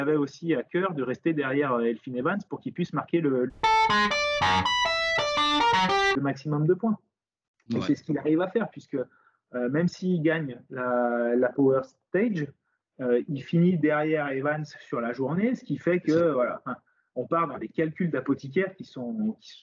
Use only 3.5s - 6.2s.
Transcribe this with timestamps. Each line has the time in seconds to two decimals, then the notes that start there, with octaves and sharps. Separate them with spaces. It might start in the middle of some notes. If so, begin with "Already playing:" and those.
3.64 A4
3.90 G#3
4.11 D5
4.42 F#2
4.66 B5
4.86 E5
5.19 D5
5.37 D4
5.60 A#4
5.73 F#3
5.89 G4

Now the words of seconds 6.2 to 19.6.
maximum de points. Et c'est ce qu'il arrive à faire, puisque euh, même s'il gagne la, Power Stage, euh, il finit derrière Evans sur la journée, ce qui fait que voilà, on part dans des calculs d'apothicaire qui sont,